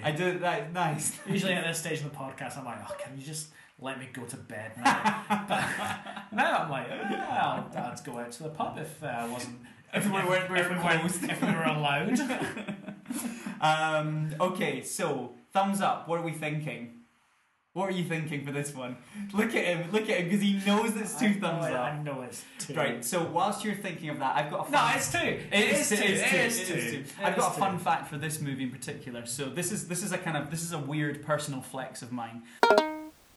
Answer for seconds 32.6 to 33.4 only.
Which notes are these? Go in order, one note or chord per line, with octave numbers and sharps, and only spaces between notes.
A#4
G#3
D#4